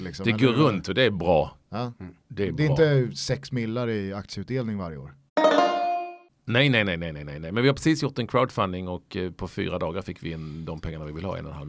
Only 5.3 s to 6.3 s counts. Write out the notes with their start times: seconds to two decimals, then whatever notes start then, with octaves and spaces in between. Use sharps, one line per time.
5.37 D#4
5.44 D#5
5.51 D4
5.58 F4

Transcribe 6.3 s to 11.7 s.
Nej, nej, nej, nej, nej, nej, men vi har precis gjort en crowdfunding och eh, på fyra dagar fick vi in de pengarna vi vill ha, en och en halv